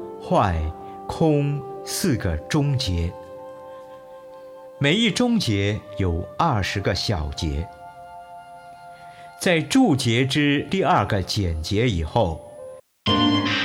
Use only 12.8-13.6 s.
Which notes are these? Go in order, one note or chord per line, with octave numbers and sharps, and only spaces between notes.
G#2 A#3 D4 C6
C#4
G#2 C4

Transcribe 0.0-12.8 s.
坏、空四个终结。每一终结有二十个小节，在注节之第二个简节以后，